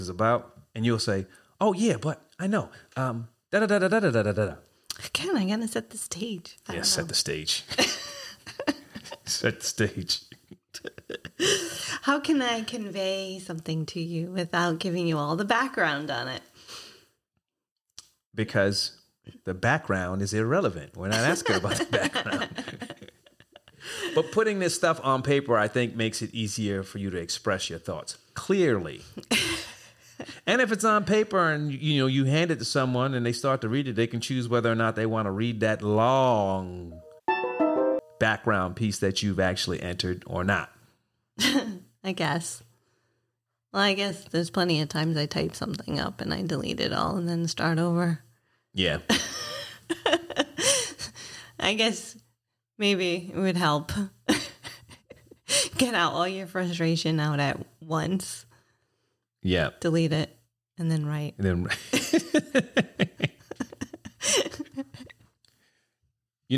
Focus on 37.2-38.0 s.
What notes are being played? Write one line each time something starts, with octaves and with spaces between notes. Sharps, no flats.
F#4 A5
B4
D#4 E5
G4 C5